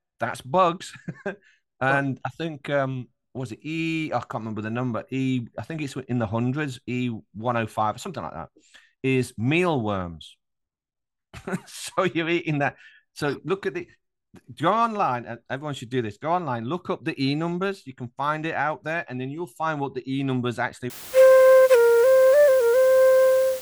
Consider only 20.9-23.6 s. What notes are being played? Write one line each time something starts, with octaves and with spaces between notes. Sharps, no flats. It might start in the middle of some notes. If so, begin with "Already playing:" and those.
C5
C5
A#4
C5
D5
C5
A#4
C5